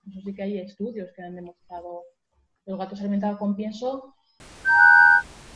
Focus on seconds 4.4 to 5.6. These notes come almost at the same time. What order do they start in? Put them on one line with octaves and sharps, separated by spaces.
G6 A#5 G#5 F#6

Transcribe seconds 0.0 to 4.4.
Eso sí que hay estudios que han demostrado. Los gatos alimentados con pienso,